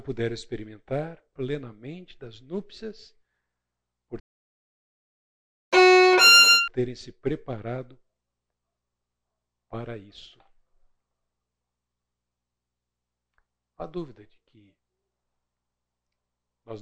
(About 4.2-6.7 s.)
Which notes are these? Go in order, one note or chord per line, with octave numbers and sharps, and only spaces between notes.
F#4
F6